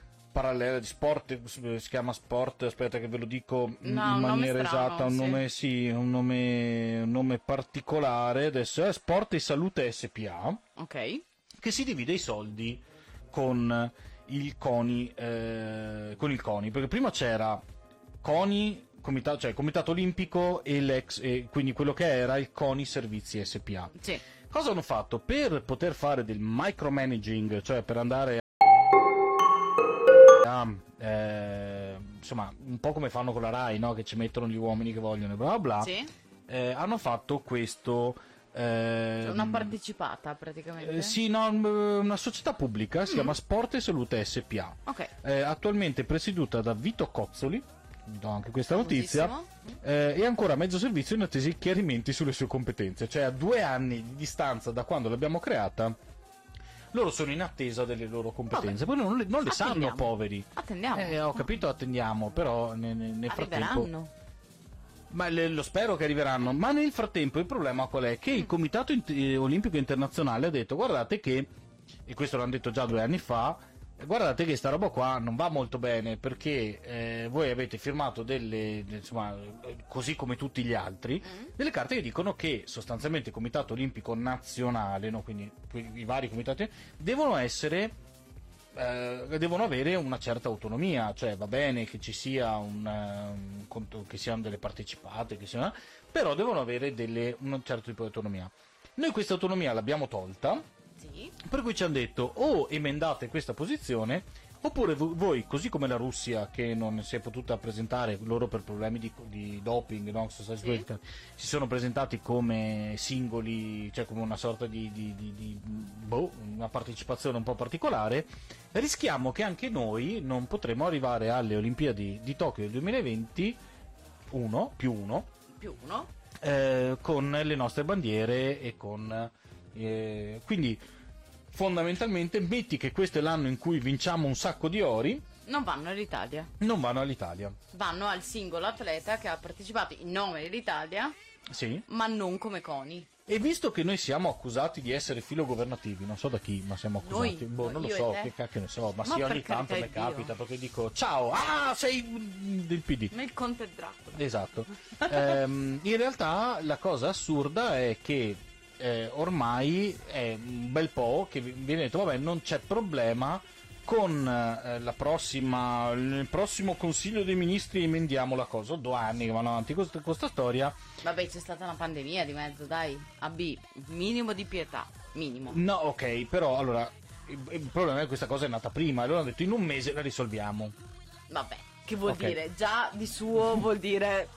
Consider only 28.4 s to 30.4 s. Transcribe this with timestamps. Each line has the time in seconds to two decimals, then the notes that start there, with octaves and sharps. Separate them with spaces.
28.61 G5
28.93 G4
29.39 C#6
29.78 A#4
30.07 C5
30.28 D6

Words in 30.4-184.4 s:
a eh, insomma, un po' come fanno con la Rai, no? che ci mettono gli uomini che vogliono, bla bla bla, Sì. eh, hanno fatto questo. eh, una partecipata praticamente. eh, sì, no, una società pubblica, si chiama Sport e Salute SPA. Ok. eh, attualmente presieduta da Vito Cozzoli, do anche questa notizia, Famosissimo. eh, e ancora a mezzo servizio in attesa di chiarimenti sulle sue competenze, cioè a due anni di distanza da quando l'abbiamo creata. Loro sono in attesa delle loro competenze, poi non le, non le sanno, poveri. Attendiamo. Eh, ho capito, attendiamo, però ne- ne- nel frattempo. Ma le- lo spero che arriveranno. Ma nel frattempo il problema qual è? Che il Comitato Int- eh, Olimpico Internazionale ha detto: guardate che, e questo l'hanno detto già due anni fa, guardate che sta roba qua non va molto bene perché eh, voi avete firmato delle, de- insomma, così come tutti gli altri, delle carte che dicono che sostanzialmente il Comitato Olimpico Nazionale, no, quindi i vari comitati, devono essere eh, devono avere una certa autonomia, cioè va bene che ci sia un, eh, un conto- che siano delle partecipate, che siano, però devono avere delle, un certo tipo di autonomia. Noi questa autonomia l'abbiamo tolta, Sì. per cui ci hanno detto o emendate questa posizione oppure vo- voi, così come la Russia che non si è potuta presentare loro per problemi di, di doping, no? Sì. si sono presentati come singoli, cioè come una sorta di, di- di- boh, una partecipazione un po' particolare, rischiamo che anche noi non potremo arrivare alle Olimpiadi di Tokyo del 2020 1 più 1 Più uno. eh, con le nostre bandiere e con eh, quindi fondamentalmente metti che questo è l'anno in cui vinciamo un sacco di ori Non vanno all'Italia. non vanno all'Italia Vanno al singolo atleta che ha partecipato in nome dell'Italia, sì ma non come CONI. e visto che noi siamo accusati di essere filogovernativi non so da chi ma siamo accusati Noi? boh, non lo so che cacchio ne so ma, Ma sì ogni tanto mi capita perché dico ciao ah sei del PD Nel Conte Dracula. Esatto. Ehm, in realtà la cosa assurda è che eh, ormai è un bel po' che vi- viene detto vabbè non c'è problema con eh, la prossima nel prossimo consiglio dei ministri emendiamo la cosa due anni che vanno avanti con con questa storia Vabbè, c'è stata una pandemia di mezzo, dai. AB, minimo di pietà. Minimo. no ok però allora il, il problema è che questa cosa è nata prima e loro hanno detto in un mese la risolviamo Vabbè, che vuol Ok. dire? Già di suo vuol dire...